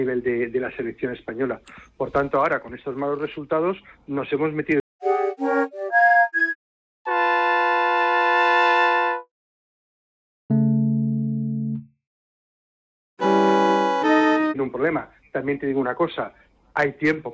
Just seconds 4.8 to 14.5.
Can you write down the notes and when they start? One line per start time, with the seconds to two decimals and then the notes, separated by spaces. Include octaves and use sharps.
5.02 G4 G#4 D5 F#5
5.39 C#4 A#4 G5
5.74 G4 D5
5.91 F5 A#5 G#6
6.34 E4 G#6
7.08 F4 B4 A5
10.50 C#3 A3
13.21 G3 C#4 E4 B4
14.03 D#4 A4 D#5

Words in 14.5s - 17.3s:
en un problema. También te digo una cosa, hay tiempo